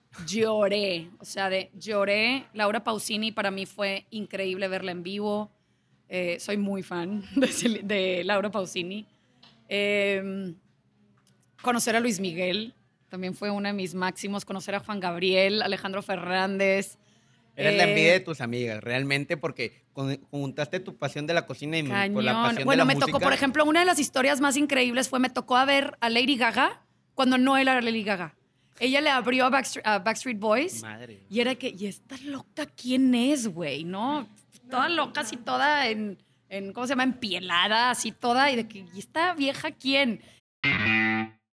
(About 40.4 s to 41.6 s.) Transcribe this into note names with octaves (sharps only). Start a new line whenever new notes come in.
C#3
F#2
G#2
A2